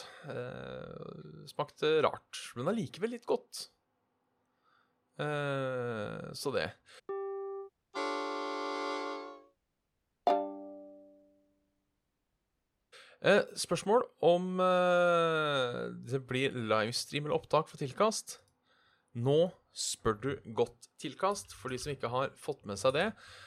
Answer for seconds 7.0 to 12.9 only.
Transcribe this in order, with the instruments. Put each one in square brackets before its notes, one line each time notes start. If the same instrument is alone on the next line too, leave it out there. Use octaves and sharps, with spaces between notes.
[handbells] G4
[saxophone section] D4 F4 G4 A4 C#5
[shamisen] G3 D4 F5